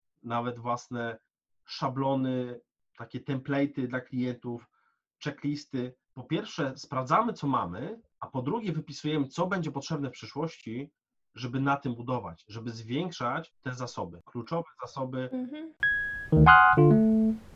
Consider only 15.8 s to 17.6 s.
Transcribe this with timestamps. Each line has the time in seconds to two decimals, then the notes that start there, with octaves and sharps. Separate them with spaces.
15.83 G#6
16.32 D2 D#3
16.46 F#5 G#5 C6 D#6 F6 F#6
16.77 D3 F4
16.91 A3